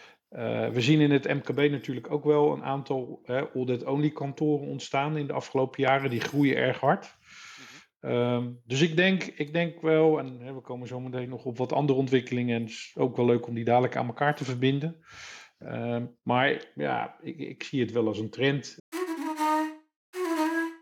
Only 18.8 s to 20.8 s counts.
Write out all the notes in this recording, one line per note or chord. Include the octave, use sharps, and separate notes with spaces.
E4
F#4
E4
C#4
E4
D#4
D#4
F#4
E4
D#4
E4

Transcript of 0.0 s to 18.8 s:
Uh, we zien in het MKB natuurlijk ook wel een aantal audit-only kantoren ontstaan in de afgelopen jaren. Die groeien erg hard. Mm -hmm. dus ik denk, ik denk wel, en hè, we komen zo meteen nog op wat andere ontwikkelingen. En het is ook wel leuk om die dadelijk aan elkaar te verbinden. Uh, maar ja, ik, ik, zie het wel als een trend.